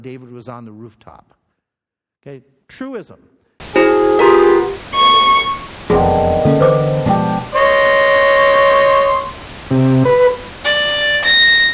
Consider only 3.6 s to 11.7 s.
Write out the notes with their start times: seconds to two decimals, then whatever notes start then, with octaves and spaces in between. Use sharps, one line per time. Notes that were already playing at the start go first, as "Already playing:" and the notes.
3.76 E4 F#4 G#4 C5
4.19 B3 F4 G4 A#4 A#5 C6
4.95 C#6
5.90 E1 F2 D#3 F#3 B3 D4 G#4 C6
6.45 D3 A#3 C#4 A4
6.61 D3 E3 B4 C5 D6
7.06 B2 F3 G#3 D4 G4
7.55 C#5 D#5 C6
9.71 C3
10.05 B4
10.65 D5
11.24 A#6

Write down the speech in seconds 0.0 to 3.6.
David was on the rooftop. Okay, truism